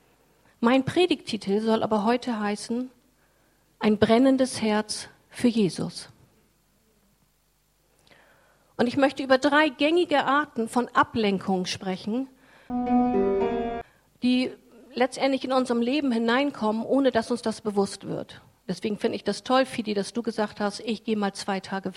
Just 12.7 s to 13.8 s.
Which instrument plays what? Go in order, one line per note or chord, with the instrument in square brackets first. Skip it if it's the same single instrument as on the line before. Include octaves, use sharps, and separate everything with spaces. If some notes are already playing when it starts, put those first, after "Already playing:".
Already playing: [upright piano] B3
B3
G3
A#3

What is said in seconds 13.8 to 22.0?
die letztendlich in unserem Leben hineinkommen, ohne dass uns das bewusst wird. Deswegen finde ich das toll, Fidi, dass du gesagt hast, ich gehe mal zwei Tage